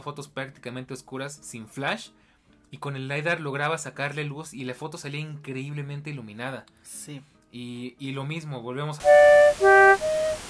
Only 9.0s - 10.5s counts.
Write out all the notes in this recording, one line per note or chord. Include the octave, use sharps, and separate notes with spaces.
D5 F#5
G4 D#5
D#5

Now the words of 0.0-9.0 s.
fotos prácticamente oscuras sin flash y con el LiDAR lograba sacarle luz y la foto salía increíblemente iluminada. Sí. Y, y lo mismo, volvemos